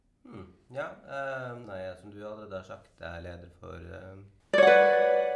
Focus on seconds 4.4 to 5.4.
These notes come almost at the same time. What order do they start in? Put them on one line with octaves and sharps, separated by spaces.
D5 C#5 F#5 B4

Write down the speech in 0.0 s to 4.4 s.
Mm. Ja, eh, nei, som du allerede har sagt, jeg er leder for eh,